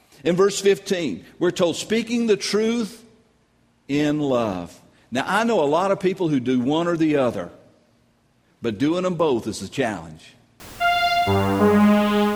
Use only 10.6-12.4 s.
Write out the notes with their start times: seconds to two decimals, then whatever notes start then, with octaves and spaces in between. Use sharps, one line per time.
10.80 F5
11.26 G2
11.59 G#3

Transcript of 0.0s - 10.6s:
In verse 15, we're told, speaking the truth in love. Now, I know a lot of people who do one or the other, but doing them both is a challenge.